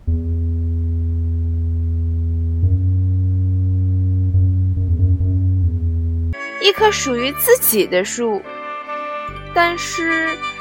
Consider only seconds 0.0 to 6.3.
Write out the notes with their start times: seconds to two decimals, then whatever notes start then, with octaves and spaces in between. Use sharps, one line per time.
0.07 E2
2.63 F#2
4.34 F#2
4.77 F#2
4.88 E2
4.99 F#2
5.20 F#2
5.63 E2